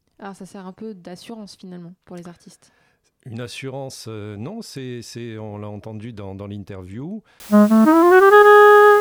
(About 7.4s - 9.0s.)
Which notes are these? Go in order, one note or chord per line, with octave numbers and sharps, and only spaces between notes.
G#3
A3
D#4
E4
F4
F#4
G4
G#4
G#4